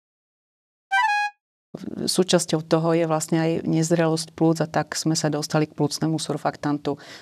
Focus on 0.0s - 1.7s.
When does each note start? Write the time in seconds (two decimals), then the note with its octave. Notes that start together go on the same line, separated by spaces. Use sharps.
0.92 G5
0.97 B5
1.03 A5
1.08 G#5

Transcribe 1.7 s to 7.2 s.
súčasťou toho je vlastne aj nezrelosť plúc a tak sme sa dostali k plúcnemu surfaktantu.